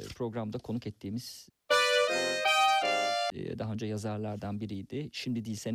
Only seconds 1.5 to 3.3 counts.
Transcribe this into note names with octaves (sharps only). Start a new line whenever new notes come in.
B4 D5
C3 F3 G#3 B3 F4 C5 D#5
D#5 G5
G#2 G3 C4 D#4 D5 F5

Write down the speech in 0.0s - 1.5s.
programda konuk ettiğimiz